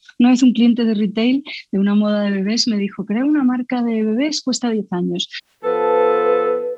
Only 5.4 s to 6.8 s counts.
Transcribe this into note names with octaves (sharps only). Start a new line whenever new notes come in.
F3 B3 A4 B4